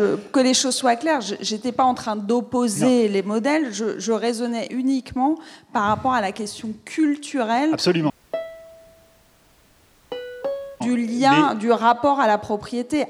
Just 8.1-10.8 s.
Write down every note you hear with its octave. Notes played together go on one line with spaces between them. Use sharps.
E5
B4
C#5